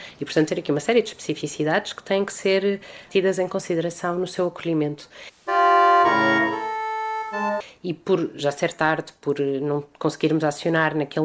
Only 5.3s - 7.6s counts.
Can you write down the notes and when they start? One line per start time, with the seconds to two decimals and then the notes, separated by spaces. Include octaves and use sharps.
5.48 F4 G4 D5
6.05 A2 C#3 E4 A#4 A#5 C#6
6.52 A4
7.33 G#3 A5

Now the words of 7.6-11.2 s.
E por já ser tarde, por não conseguirmos acionar naquele